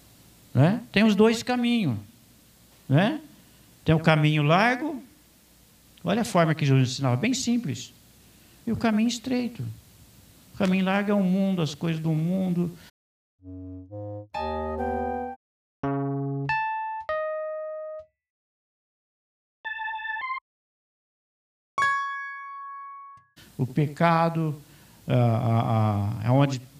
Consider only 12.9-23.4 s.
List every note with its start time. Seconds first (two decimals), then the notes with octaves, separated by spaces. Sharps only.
13.41 F#2
13.90 G#2
14.34 D#2 D#5 G#5 A5
14.78 B3 G5
15.83 C#3
16.49 A5
17.09 D#5
19.65 A5
20.21 C6
21.78 C#6 G#6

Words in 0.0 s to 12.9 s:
Né? Tem os dois caminhos. Né? Tem o caminho largo, olha a forma que Jesus ensinava, bem simples. E o caminho estreito. O caminho largo é o mundo, as coisas do mundo,